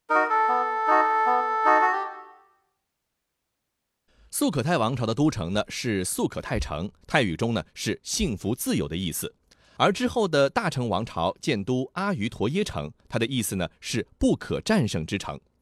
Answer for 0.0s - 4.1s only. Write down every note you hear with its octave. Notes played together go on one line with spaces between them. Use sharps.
D#4 F#4 A#4
A4
B3
D#4 F#4
B3
D#4 F#4
F#4
G4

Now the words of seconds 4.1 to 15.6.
素可泰王朝的都城呢是素可泰城，泰语中呢是幸福自由的意思。而之后的大成王朝建都阿瑜陀耶城，它的意思呢是不可战胜之城。